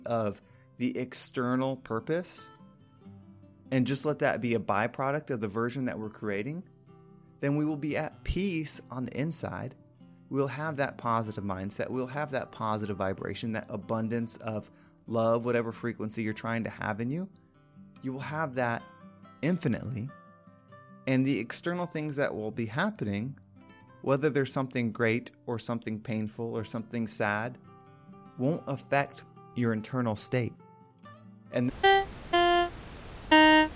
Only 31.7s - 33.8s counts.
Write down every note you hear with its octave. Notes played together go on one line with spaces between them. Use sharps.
G4
F4
D#4